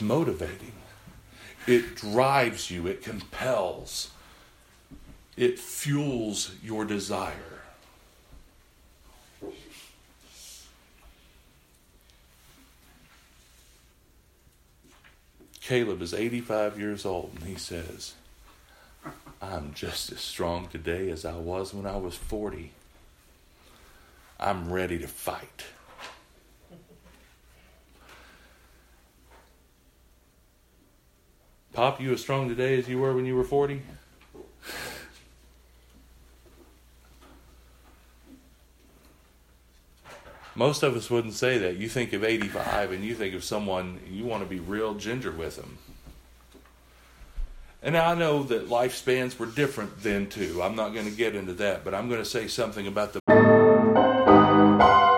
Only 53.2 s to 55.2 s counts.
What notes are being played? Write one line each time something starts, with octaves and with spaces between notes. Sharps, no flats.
G1 A2 A4 D#5 A6
C4 C5 F#5
G#1 G#2 G4 B4 F#5 D#6
B4 F5 F#5 C6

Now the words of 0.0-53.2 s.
motivating, it drives you, it compels. it fuels your desire. Caleb is 85 years old and he says, I'm just as strong today as I was when I was 40. I'm ready to fight. Pop, you as strong today as you were when you were 40? Most of us wouldn't say that. You think of 85 and you think of someone, you want to be real ginger with them. And I know that lifespans were different then too. I'm not going to get into that, but I'm going to say something about the